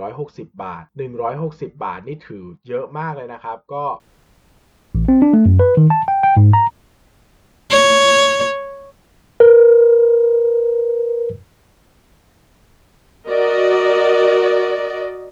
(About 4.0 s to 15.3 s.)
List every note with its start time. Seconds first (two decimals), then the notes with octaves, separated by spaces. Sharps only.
4.95 A1
5.08 C4
5.22 D4
5.33 A3
5.46 F#2
5.59 B4
5.77 D#3
5.90 A5
6.08 G5
6.23 G5
6.37 G#2
6.53 A#5
7.70 C#5
9.40 A#4 B4
13.27 F#4 A#4 D5 D#5